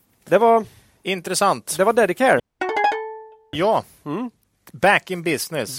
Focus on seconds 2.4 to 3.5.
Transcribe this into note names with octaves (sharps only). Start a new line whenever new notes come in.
F#4
A4
G#4
G#5
A4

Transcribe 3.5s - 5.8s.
Ja. Mm. Back in business.